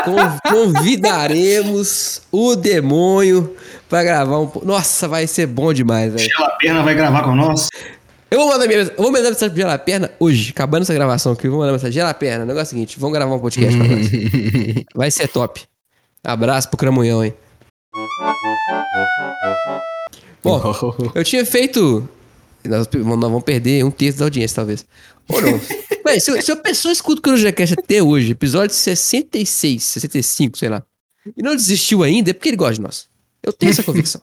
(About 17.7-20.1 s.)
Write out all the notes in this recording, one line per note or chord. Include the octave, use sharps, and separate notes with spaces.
A2 C#6
D6
F#3 A3 D4
C#6
A2 A5
F#3 A3 D4 G5
G2 F#5
D3 G3 C#4
G2 E5
D3 G3 C#4